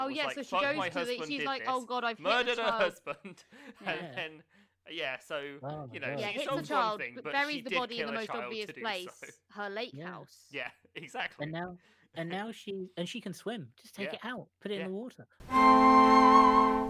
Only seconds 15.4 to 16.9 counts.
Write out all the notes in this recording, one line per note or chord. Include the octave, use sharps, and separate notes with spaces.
A3 C4 C6